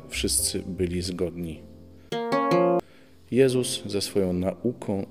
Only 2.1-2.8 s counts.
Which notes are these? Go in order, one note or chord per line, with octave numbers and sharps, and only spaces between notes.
A#3
C#4
F3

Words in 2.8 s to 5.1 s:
Jezus ze swoją nauką